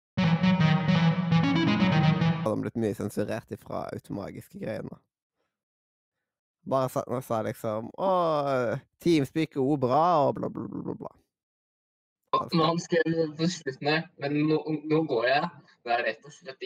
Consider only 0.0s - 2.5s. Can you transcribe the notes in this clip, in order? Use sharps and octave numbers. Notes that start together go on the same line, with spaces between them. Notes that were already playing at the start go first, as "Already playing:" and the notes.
F#3
E3
F#3
D#3
F#3
E3
E3
C#4
E4
G#3
F#3
D#3
D#3
E3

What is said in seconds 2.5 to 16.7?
hadde han blitt mye sensurert ifra automagiske greiene. Bare sa, og sa liksom Å, Teamspeak er også bra, og bla, bla, bla, bla. bla. Men han skrev noe på slutten her, men nå, nå går jeg. Det er rett og slett